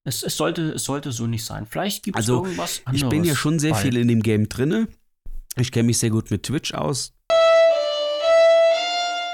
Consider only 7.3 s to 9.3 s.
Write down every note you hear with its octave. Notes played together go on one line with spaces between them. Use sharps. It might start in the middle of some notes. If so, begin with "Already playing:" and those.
Already playing: E5
D5
E5
F5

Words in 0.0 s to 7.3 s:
Es, es, sollte, es sollte so nicht sein. Vielleicht gibt es Also, irgendwas Ich anderes. bin ja schon sehr viel in dem Game drinne. Ich kenne mich sehr gut mit Twitch aus.